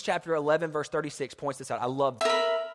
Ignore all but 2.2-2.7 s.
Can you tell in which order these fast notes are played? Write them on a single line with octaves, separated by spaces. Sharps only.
E5 A#4 B5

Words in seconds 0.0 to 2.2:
chapter 11, verse 36 points this out. I love